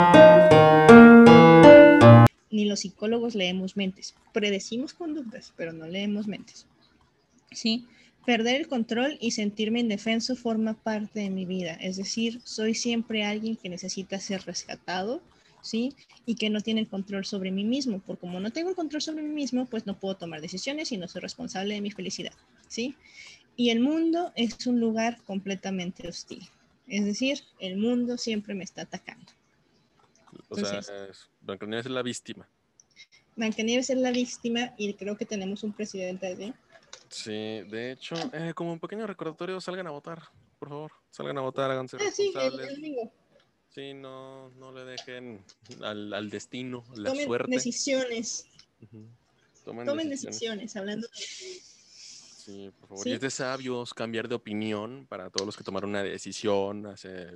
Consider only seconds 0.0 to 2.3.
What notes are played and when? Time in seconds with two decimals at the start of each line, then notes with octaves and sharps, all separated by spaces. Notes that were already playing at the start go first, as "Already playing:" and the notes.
Already playing: F3
0.14 D#4
0.51 D#3
0.89 A#3
1.26 E3
1.63 D4
2.01 A#2